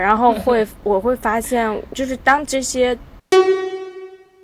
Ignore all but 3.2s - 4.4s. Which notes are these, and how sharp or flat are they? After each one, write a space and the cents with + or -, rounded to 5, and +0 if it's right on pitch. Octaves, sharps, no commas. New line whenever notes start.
F#4 +35